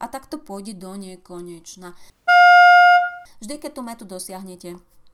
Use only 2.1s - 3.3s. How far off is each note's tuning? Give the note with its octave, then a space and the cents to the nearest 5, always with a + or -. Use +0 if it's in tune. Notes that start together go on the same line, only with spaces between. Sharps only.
F5 +30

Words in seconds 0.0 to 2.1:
A tak to pôjde do nekonečna.